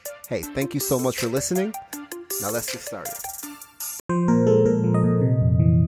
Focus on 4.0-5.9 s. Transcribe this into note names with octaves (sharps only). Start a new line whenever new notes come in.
F3 C5
A#2 A#4
G#3 A4
A#2 A#4
F3
D#5
A#2
C3
F2
E3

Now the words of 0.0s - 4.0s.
Hey, thank you so much for listening. Now let's get started.